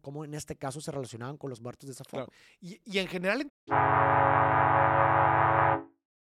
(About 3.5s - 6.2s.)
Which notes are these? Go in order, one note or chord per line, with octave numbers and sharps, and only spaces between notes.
F#2 A2 C#3